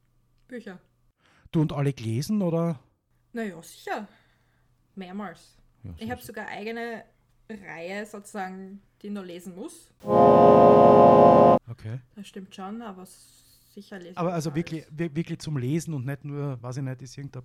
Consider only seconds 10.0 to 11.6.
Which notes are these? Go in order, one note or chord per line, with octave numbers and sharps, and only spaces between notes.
E2 A#2 C#3 F3 G#3